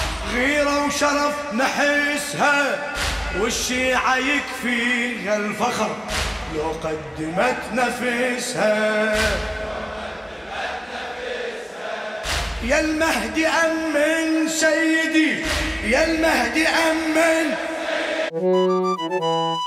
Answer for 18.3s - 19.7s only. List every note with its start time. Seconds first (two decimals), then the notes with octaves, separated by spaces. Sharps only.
18.31 E3
18.38 F#3
18.53 B5
18.68 D6
18.83 D6
18.97 E3 B5
19.07 F#3 A5
19.17 E3 B5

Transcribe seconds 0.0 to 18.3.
غيرة وشرف نحسها والشيعة يكفيها الفخر لو قدمت نفسها. يا المهدي أمن سيدي يا المهدي أمن